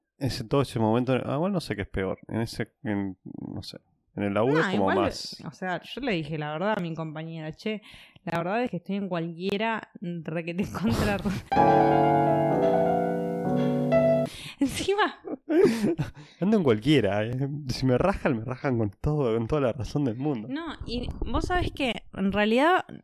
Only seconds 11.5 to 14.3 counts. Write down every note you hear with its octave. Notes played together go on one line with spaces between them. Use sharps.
G5
D3 F#3 A#3 C#4 E4 G#5
G5
F#5
F5
F5
E5
F3 A#3 D4 G4 B4 D#5
E5
F#5
F5
D3 F#3 B3
E5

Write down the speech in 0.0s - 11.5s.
Ese, todo ese momento. Ah, bueno, no sé qué es peor. En ese. en- no sé. En el laburo No, es como igual, más. O sea, yo le dije la verdad a mi compañera, che, la verdad es que estoy en cualquiera requete contra.